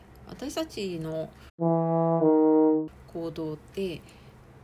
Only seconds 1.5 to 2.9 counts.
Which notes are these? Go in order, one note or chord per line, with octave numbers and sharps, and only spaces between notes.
E3
D#3